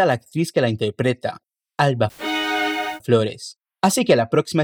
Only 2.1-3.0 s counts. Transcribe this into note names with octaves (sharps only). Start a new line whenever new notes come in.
D#4 G#4 F#5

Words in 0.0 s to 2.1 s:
la actriz que la interpreta, Alba